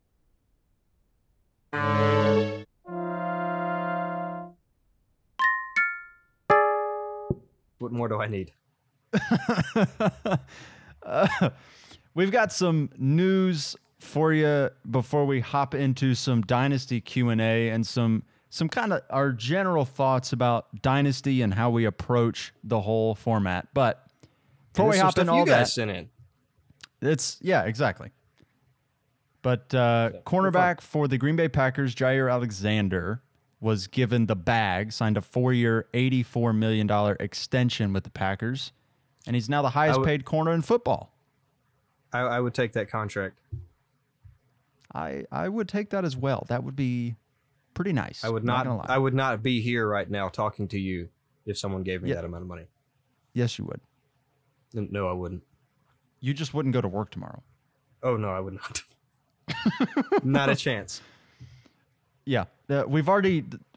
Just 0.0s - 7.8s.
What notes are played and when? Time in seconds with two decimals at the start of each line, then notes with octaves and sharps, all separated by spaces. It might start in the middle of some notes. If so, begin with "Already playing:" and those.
1.73 G#2 D3 A4 C#5
2.88 F3 D#4 F4 C#5 E5 F5
5.39 C6 A6 A#6
5.76 F6 A6 C#7
6.50 G#4 D5 E6 A6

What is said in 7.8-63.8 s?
What more do I need? Uh, we've got some news for you before we hop into some dynasty Q&A and some some kind of our general thoughts about dynasty and how we approach the whole format. But before we hop in all that, sent in. it's yeah, exactly. But uh, cornerback for the Green Bay Packers, Jaire Alexander, was given the bag, signed a four-year, eighty-four million dollar extension with the Packers, and he's now the highest-paid corner in football. I, I would take that contract. I I would take that as well. That would be pretty nice. I would Not not. I would not be here right now talking to you if someone gave me Yeah. that amount of money. yes, you would. No, I wouldn't. You just wouldn't go to work tomorrow. Oh no, I would not. not a chance. Yeah, uh, we've already d-